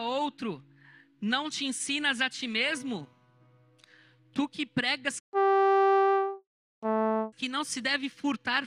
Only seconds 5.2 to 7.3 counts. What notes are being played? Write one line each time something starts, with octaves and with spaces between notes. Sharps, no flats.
G4
A3